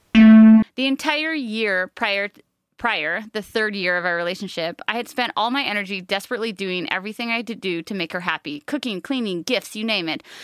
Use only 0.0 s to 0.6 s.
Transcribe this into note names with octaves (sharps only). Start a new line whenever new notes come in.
A3